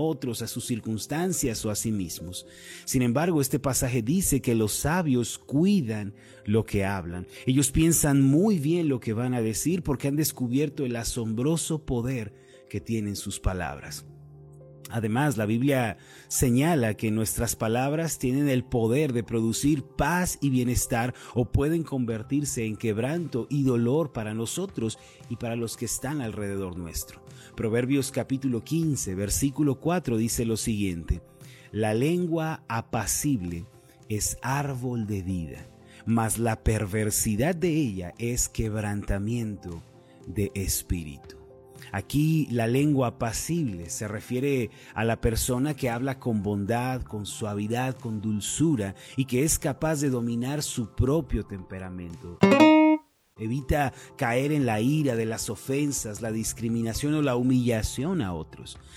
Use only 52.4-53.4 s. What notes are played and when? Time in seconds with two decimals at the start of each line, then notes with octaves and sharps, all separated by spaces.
52.43 G3
52.51 C#4
52.60 D#4